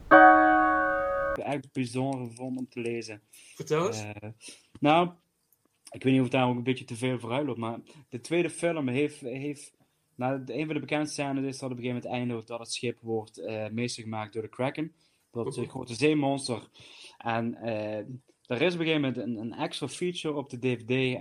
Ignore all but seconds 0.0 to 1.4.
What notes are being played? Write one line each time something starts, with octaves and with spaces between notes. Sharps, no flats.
D#4 C#5 F#5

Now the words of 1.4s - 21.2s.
echt bijzonder vond om te lezen. Vertel eens. Nou, ik weet niet of daar ook een beetje te veel vooruit loopt, maar de tweede film heeft. heeft nou, een van de bekendste scènes is dat op een gegeven moment eindigt dat het schip wordt eh meester gemaakt door de Kraken. Dat een grote zeemonster. En eh, er is op een gegeven moment een, een extra feature op de DVD.